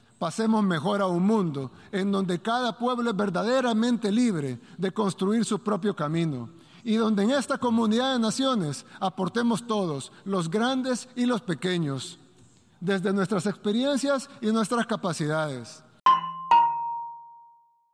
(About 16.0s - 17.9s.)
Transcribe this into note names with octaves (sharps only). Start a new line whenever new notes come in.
C6
A#5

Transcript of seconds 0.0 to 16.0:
pasemos mejor a un mundo en donde cada pueblo es verdaderamente libre de construir su propio camino y donde en esta comunidad de naciones aportemos todos, los grandes y los pequeños, desde nuestras experiencias y nuestras capacidades,